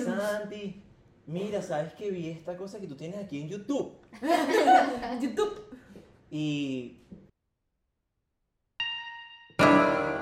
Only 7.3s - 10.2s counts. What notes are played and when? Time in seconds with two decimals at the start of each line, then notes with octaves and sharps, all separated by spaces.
8.80 A#5
9.59 D#2 D3 D#3 G3 D4 E4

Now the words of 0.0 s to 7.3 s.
Santi, mira, ¿sabes que vi esta cosa que tú tienes aquí en YouTube? YouTube. Y